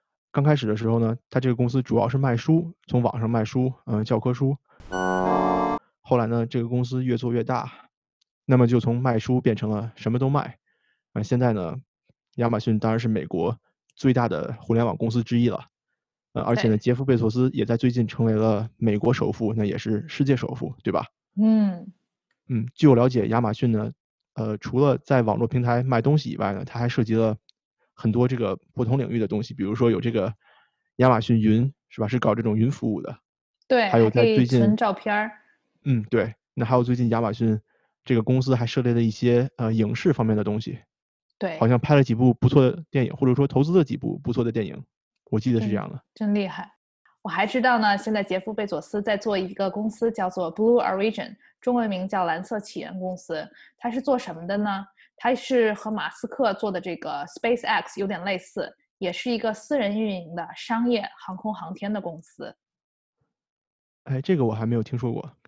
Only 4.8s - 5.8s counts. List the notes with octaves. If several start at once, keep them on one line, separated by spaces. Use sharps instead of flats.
F#2 F#6
D3 A#3